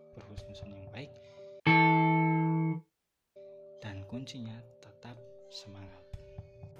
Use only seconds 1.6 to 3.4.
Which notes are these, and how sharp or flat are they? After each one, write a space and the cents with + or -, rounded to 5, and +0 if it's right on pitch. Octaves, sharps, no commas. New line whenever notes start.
E3 -35 A4 +0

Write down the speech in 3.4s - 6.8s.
dan kuncinya tetap semangat.